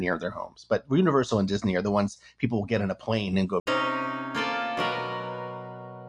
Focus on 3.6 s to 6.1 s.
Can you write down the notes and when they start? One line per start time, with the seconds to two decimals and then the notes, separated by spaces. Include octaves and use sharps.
3.67 C3 C#4 D#4 A#5
4.35 A#3 F4 A4 D5
4.77 B2 F#3 A#4 B4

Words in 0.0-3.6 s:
near their homes. But Universal and Disney are the ones people will get in a plane and go